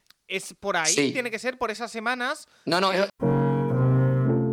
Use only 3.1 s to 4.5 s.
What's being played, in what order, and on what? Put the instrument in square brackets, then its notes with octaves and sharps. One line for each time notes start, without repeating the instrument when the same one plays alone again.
[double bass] C#3 [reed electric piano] F#3 A#3 D#4 A#4 C#5
[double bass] C3
[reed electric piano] A3 C#4 F4 A4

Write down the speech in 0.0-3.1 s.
¿Es por ahí? ¿Tiene que ser por esas semanas? No, no,